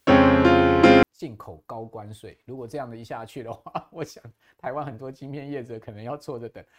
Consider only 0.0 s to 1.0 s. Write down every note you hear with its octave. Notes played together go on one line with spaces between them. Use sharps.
F2 C#3 G#3 C4 C#5
F4
C#3 G#3 C4 F4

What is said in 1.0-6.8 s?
进口高关税，如果这样的一下去的话， 我想台湾很多晶片业者可能要坐着等。